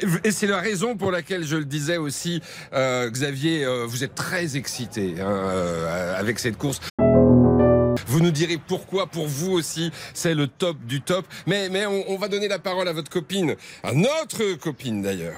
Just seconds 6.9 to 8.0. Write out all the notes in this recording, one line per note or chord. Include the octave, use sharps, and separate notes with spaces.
E1 E5
E2 C5
B2
E2
B2 D5